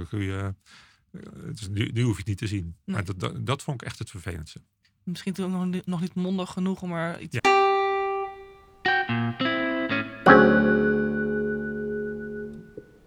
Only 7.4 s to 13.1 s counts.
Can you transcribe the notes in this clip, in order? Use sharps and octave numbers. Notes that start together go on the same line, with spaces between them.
G4
F#4 G5
A#2
C4 E4
A2 C#4
D2 F#3 C4 C#4 G#4 F#6